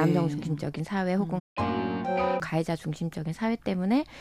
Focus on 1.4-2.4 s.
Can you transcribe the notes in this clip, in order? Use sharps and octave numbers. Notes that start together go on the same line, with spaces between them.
A1 F#2 F#3 A#3 D4 F#4 G#5 C6
F3 F#3 G5
B3 C5 B5 D#6 D7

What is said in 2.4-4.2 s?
가해자 중심적인 사회 때문에